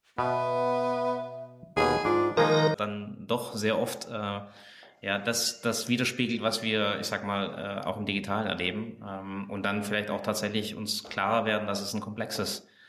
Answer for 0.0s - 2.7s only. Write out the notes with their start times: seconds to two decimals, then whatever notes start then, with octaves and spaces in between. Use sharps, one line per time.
0.18 B2 B3 E5
1.77 D#2 B2 G#4
2.05 G#2 D4 F4
2.37 D#3 F3 G#3 A#3 D#4 A#4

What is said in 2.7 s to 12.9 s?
dann doch sehr oft äh, ja das das widerspiegelt, was wir, ich sag mal, äh, auch im Digitalen erleben ähm, und dann vielleicht auch tatsächlich uns klarer werden, dass es ein komplexes